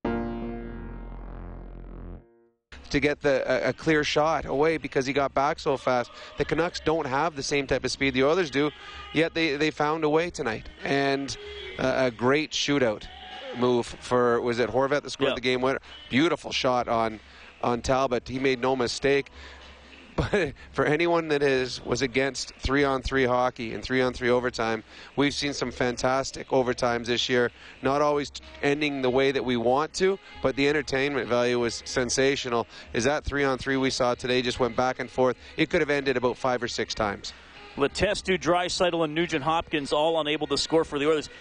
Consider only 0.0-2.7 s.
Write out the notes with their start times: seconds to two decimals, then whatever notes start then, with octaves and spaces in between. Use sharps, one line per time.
0.05 F1 A#2 D4 A#4
0.42 A#3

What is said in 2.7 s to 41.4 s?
to get the a, a clear shot away because he got back so fast. The Canucks don't have the same type of speed the Oilers do, yet they, they found a way tonight and uh, a great shootout move for was it Horvat that scored Yeah. the game winner? Beautiful shot on on Talbot. He made no mistake. But for anyone that is was against three on three hockey and three on three overtime, we've seen some fantastic overtimes this year. Not always ending the way that we want to, but the entertainment value was sensational. Is that three on three we saw today just went back and forth? It could have ended about five or six times. Letestu, Draisaitl, and Nugent Hopkins all unable to score for the Oilers.